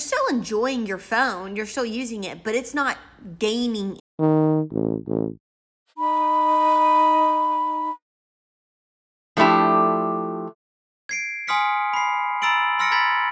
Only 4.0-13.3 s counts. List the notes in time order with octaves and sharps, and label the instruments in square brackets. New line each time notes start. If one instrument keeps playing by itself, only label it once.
[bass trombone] D#3
A1
A1
[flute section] D#4 B5
[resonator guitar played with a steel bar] F3 A3 D4 E4 G4
[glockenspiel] G#6 C7 D7
G#5 C6 D#6 F6 B6 C#7
B5 C7
A#5 B5 E6 A6 D7 F#7
C6 E6 F6 A#6 C#7 D7
A#5 B5 G#6 A6 B6 F#7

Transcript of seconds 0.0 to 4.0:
still enjoying your phone, you're still using it, but it's not gaining